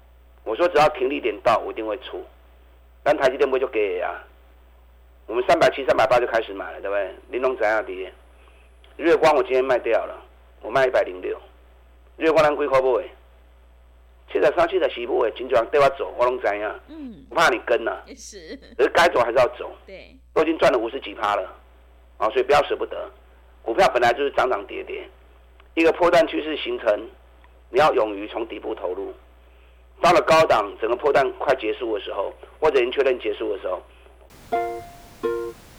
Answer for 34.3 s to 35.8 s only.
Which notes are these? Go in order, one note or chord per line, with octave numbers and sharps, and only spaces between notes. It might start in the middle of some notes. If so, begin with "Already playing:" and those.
F4 A#4 F5
F4 A#4